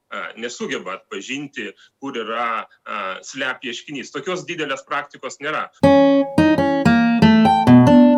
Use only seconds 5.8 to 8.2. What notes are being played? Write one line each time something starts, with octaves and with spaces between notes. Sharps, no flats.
C#4
D#4
C#4
A#3
A3
G5
B2
D4